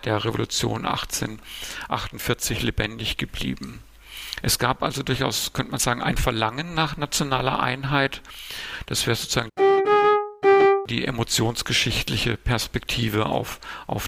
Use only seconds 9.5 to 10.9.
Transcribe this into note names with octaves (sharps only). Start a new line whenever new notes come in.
G4
G#4
G4